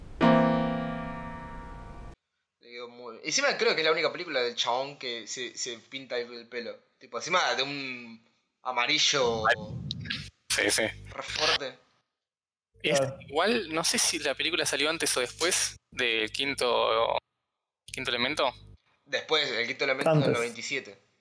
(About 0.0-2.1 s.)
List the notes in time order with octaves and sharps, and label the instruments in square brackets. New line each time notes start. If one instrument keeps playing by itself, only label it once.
[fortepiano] E3 A#3 C4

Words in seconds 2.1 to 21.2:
Le quedó muy bien. Encima creo que es la única película del chabón que se, se pinta el pelo. Tipo, encima de un amarillo Sí, sí. re fuerte. Es- Claro. igual, no sé si la película salió antes o después del quinto, quinto elemento. Después, el quinto elemento es del Antes. 97.